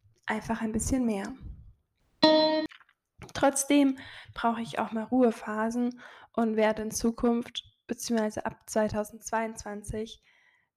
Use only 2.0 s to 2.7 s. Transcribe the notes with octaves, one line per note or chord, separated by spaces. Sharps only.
D#4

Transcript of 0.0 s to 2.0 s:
einfach ein bisschen mehr.